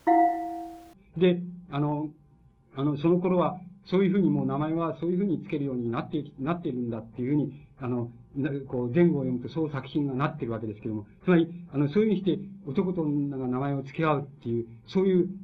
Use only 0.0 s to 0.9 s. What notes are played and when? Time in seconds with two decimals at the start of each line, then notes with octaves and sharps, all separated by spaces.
0.07 E4 F5 F#5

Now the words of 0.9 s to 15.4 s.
す。で、あの、あの、その頃は、そういうふうにもう名前はそういうふうに付けるようになって、なっているんだっていうふうに、あの、こう、前後を読むとそう作品がなってるわけですけども、つまり、あの、そういうふうにして男と女が名前を付け合うっていう、そうい